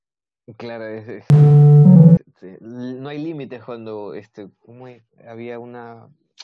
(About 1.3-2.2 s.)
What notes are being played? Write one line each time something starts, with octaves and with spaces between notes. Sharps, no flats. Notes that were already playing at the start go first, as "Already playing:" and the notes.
Already playing: D3
F#3
E3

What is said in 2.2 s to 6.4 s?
no hay límites cuando este, como había una,